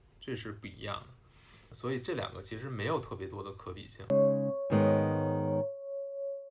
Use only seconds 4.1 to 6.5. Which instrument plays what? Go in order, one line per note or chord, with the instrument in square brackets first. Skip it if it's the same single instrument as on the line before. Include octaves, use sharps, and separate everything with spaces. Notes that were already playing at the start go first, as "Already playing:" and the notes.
Already playing: [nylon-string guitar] C#3 G#3 D#4 [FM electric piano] C#5
[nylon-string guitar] G#2 D#3 G#3 B3